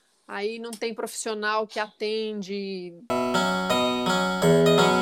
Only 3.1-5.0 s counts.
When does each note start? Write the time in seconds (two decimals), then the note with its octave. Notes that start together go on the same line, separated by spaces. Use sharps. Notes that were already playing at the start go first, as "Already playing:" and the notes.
Already playing: B2 E5
3.34 F#3 C#4
3.70 B2 D#5
4.06 F#3 C#4
4.42 E2 C#5
4.66 D#5
4.78 B2 F#3 C#4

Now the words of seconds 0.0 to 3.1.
Aí não tem profissional que atende,